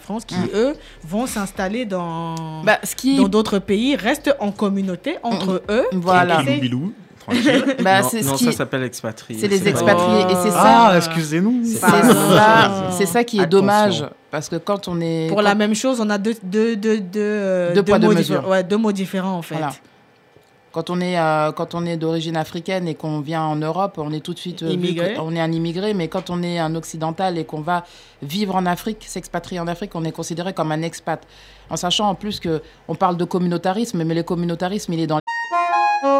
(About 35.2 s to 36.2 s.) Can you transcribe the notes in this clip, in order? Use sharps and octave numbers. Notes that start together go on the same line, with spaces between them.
A#5
F4
G#5
C#4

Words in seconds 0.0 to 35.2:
France, qui, Mm. eux, vont s'installer dans Bah, qui- d'autres pays, restent en communauté entre eux. Voilà. Et c'est- Bilou. Bah, non, qui- ça s'appelle expatrié. C'est les expatriés. Et c'est ça. Ah, excusez-nous. C'est ça, qui est Attention. dommage. Parce que quand on est. Pour quand- la même chose, on a deux, deux, deux, deux, euh, Deux poids, deux mots mesures. Ouais, deux mots différents, en fait. Voilà. Quand on est, euh, quand on est d'origine africaine et qu'on vient en Europe, on est tout de suite euh, vu Immigré. on est un immigré. Mais quand on est un occidental et qu'on va vivre en Afrique, s'expatrier en Afrique, on est considéré comme un expat. En sachant en plus que on parle de communautarisme, mais le communautarisme, il est dans